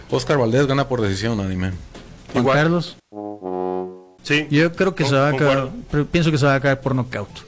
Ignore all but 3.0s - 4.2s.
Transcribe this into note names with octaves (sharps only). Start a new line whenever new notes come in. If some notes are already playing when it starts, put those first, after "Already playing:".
G#2
F#2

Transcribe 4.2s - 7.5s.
Sí. Yo creo que se va a caer, pienso que se va a caer por knockout.